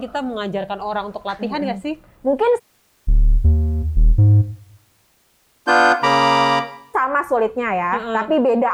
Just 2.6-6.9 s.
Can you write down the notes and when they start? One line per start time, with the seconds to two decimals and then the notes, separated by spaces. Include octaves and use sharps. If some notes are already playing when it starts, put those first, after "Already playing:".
3.07 D1
3.44 D#2
3.96 D#1
4.18 G#2
5.67 B3 D4 F4 G6
6.03 C#3 A#3 A#5 B5 D6